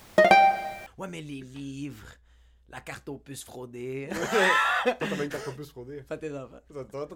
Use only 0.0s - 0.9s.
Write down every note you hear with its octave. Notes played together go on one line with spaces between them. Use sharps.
D#5
F5
G5